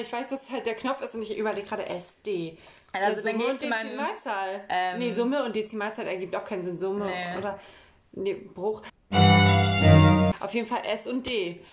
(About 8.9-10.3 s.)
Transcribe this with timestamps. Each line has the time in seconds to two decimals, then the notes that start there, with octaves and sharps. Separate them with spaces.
9.12 G2 E3 F#5
9.46 F5
9.79 F#2 D#3